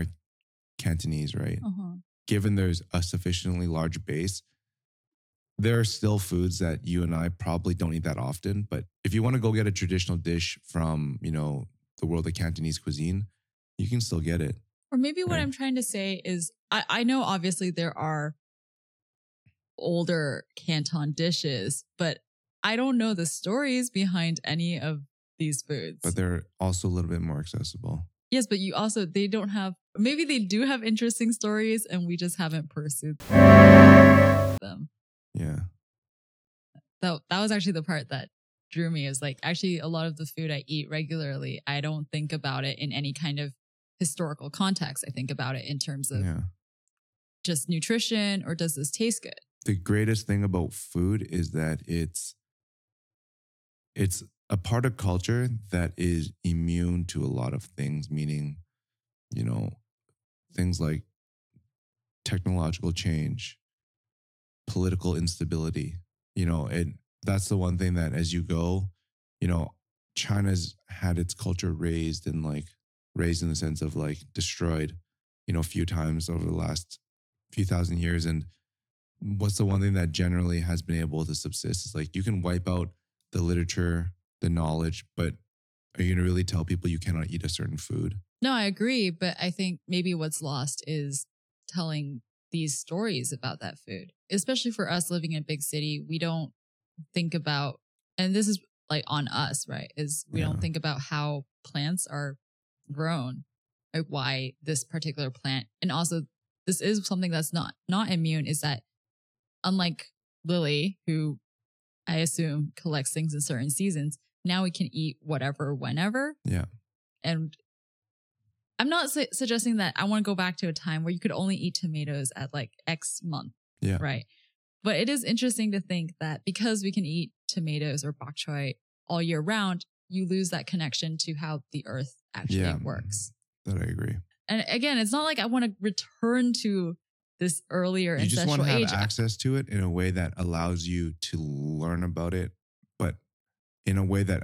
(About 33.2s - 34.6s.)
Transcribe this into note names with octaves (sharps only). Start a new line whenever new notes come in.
D2 G2 C4 C#5 D5 E5